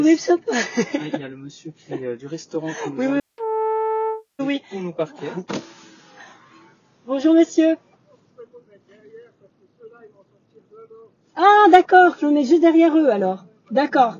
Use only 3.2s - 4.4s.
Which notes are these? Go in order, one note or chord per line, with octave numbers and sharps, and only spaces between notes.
A4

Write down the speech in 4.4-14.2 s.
oui. où nous parquer. Bonjour, monsieur. Ah, d'accord. Je me mets juste derrière eux, alors. D'accord.